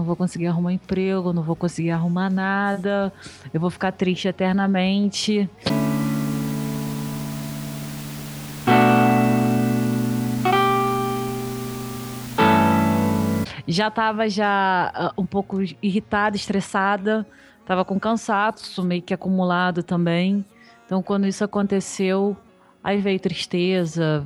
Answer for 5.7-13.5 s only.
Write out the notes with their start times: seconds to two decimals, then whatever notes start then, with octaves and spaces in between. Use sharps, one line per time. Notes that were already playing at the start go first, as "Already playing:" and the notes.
Already playing: D3 A3 C#4 E4
8.67 B2 A3 D4 F#4
10.45 F#4
10.53 G4
12.38 G2 E3 A3 C#4 A4